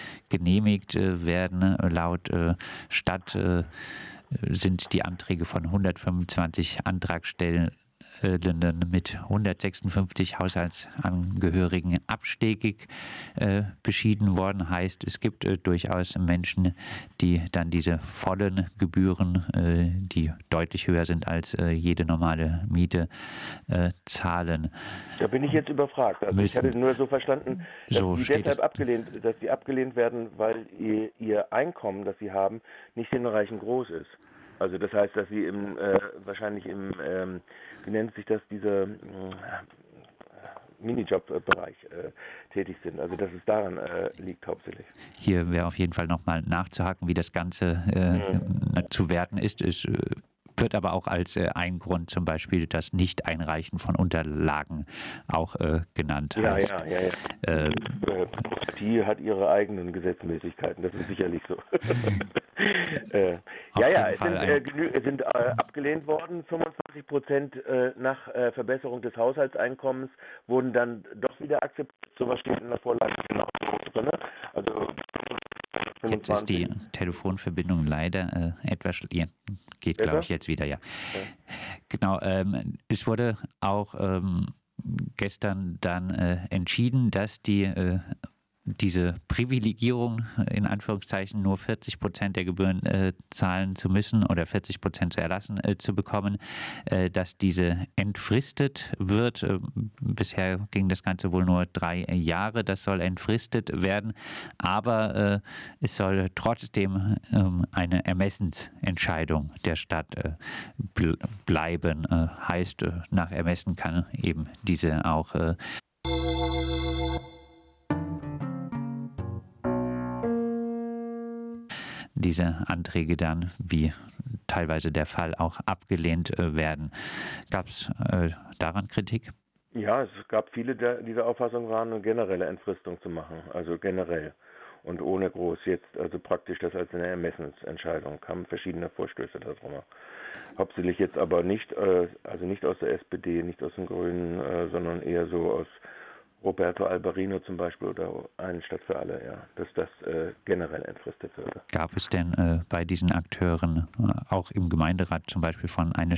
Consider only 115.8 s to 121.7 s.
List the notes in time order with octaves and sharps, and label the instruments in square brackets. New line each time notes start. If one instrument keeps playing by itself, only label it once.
[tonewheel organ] C#2 C3 E4 B4 F5 A5
[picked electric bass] F2 D#3 E3 D4
F1 D3
C#3 F3 B3 C4
C#3 A#3
F#2 A#2
[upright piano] B1
A#3